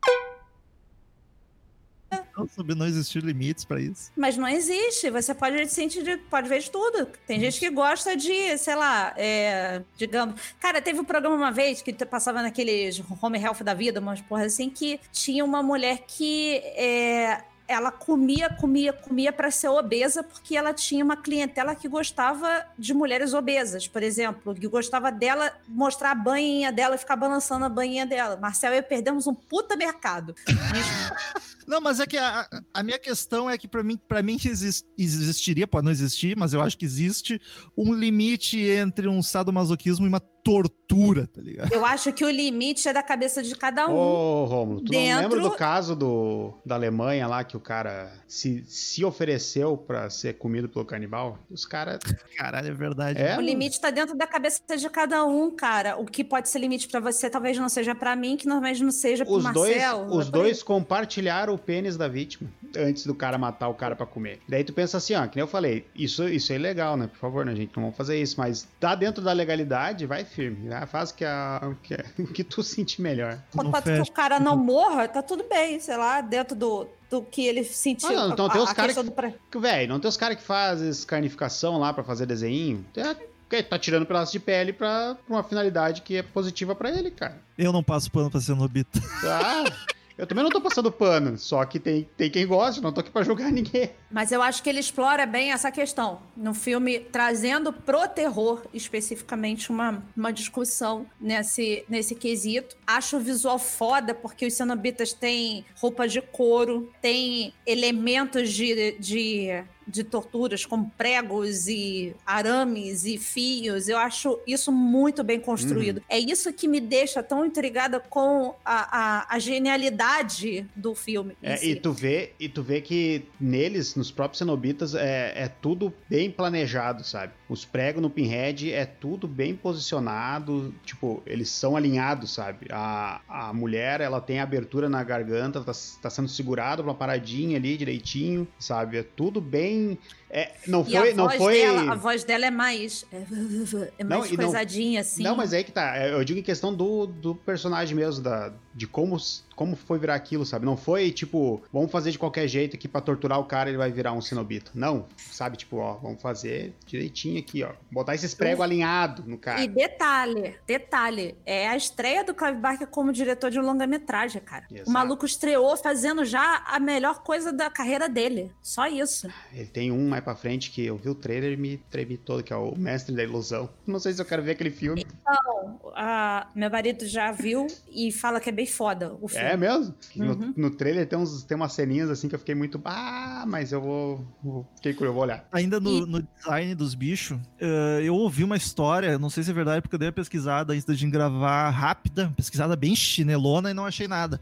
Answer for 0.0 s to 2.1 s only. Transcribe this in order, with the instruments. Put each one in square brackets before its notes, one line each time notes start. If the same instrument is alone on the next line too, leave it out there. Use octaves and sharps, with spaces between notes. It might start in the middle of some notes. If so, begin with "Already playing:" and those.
[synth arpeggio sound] B4 G5 C6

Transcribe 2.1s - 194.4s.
Não, sobre não existir limites pra isso. Mas não existe. Você pode sentir, de, pode ver de tudo. Tem gente que gosta de, sei lá, é, digamos. Cara, teve um programa uma vez que passava naqueles home health da vida, umas porra assim, que tinha uma mulher que é, ela comia, comia, comia para ser obesa, porque ela tinha uma clientela que gostava de mulheres obesas, por exemplo, que gostava dela mostrar a banhinha dela e ficar balançando a banhinha dela. Marcel eu perdemos um puta mercado. Não, mas é que a, a minha questão é que pra mim, para mim exis- existiria, pode não existir, mas eu acho que existe um limite entre um sadomasoquismo e uma tortura, tá ligado? Eu acho que o limite é da cabeça de cada um. Ô, Rômulo, tu Dentro- não lembra do caso do, da Alemanha lá que o cara se, se ofereceu pra ser comido pelo canibal? Os caras. Caralho, é verdade. É? O limite tá dentro da cabeça de cada um, cara. O que pode ser limite pra você, talvez não seja pra mim, que talvez não seja pro Os dois, Marcel. os É por aí. dois compartilharam o pênis da vítima antes do cara matar o cara pra comer. Daí tu pensa assim, ó, que nem eu falei, isso, isso é ilegal, né? Por favor, né, gente? Não vamos fazer isso. Mas tá dentro da legalidade, vai firme. Né? Faz o que, a, o que, o que tu sentir melhor. Contanto que o cara não morra, tá tudo bem, sei lá, dentro do, do que ele sentiu. Ah, não, então tem A- os a caras que- do pra- Que, Velho, não tem os caras que fazem escarnificação lá pra fazer desenho? É, tá tirando pedaço de pele pra, pra uma finalidade que é positiva pra ele, cara. Eu não passo pano pra Cenobita. Ah, eu também não tô passando pano, só que tem, tem quem gosta, não tô aqui pra julgar ninguém. Mas eu acho que ele explora bem essa questão no filme, trazendo pro terror especificamente uma, uma discussão nesse, nesse quesito. Acho o visual foda, porque os cenobitas têm roupas de couro, tem elementos de, de, de torturas, como pregos e arames e fios. Eu acho isso muito bem construído. É isso que me deixa tão intrigada com a, a, a genialidade do filme. É, si. e, tu vê, e tu vê que neles, nos próprios cenobitas, é, é tudo bem planejado, sabe? Os pregos no pinhead é tudo bem posicionado, tipo, eles são alinhados, sabe? A, a mulher, ela tem abertura na garganta, tá, tá sendo segurada por uma paradinha ali direitinho, sabe? É tudo bem... É, não foi... a, não voz foi... dela, a voz dela é mais. É, é mais Não, e não- coisadinha, assim. Não, mas é aí que tá. É, Eu digo em questão do, do personagem mesmo, da, de como, como foi virar aquilo, sabe? Não foi tipo, vamos fazer de qualquer jeito aqui pra torturar o cara ele vai virar um cenobita. Não, sabe? Tipo, ó, vamos fazer direitinho aqui, ó. Botar esses pregos alinhados no cara. E detalhe, detalhe, é a estreia do Clive Barker como diretor de longa-metragem, cara. Exato. O maluco estreou fazendo já a melhor coisa da carreira dele. Só isso. Ele tem um mais pra frente que eu vi o trailer e me tremi todo, que é o Mestre da Ilusão. Não sei se eu quero ver aquele filme. Então, a- meu marido já viu e fala que é bem foda o filme. É mesmo? No, Uhum. no trailer tem, uns, tem umas ceninhas assim que eu fiquei muito. Ah, mas eu vou. vou fiquei curioso, eu vou olhar. Ainda no, E- no design dos bichos, eh, eu ouvi uma história, não sei se é verdade, porque eu dei uma pesquisada antes de gravar rápida, pesquisada bem chinelona e não achei nada.